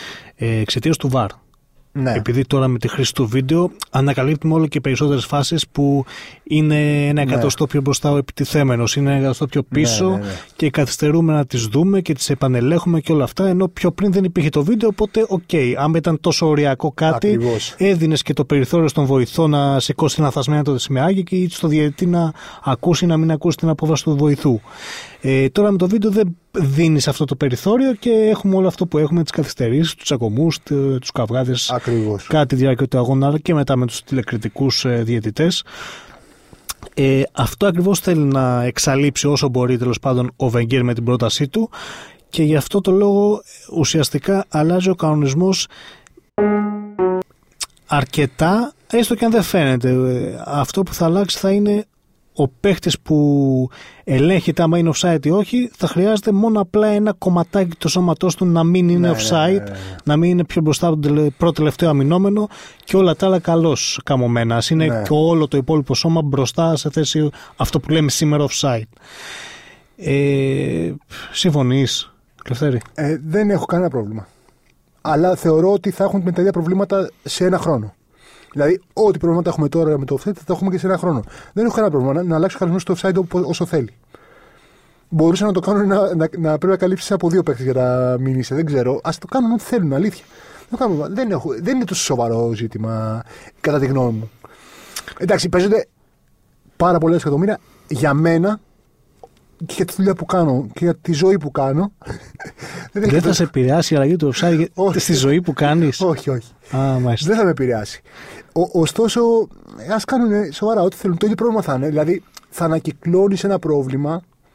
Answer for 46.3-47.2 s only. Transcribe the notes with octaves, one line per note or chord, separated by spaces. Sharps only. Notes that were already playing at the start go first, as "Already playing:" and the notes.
G#3
F#3